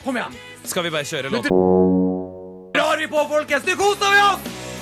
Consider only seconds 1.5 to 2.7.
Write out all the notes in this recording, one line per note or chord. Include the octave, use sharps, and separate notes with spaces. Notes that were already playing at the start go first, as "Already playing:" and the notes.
Already playing: F#2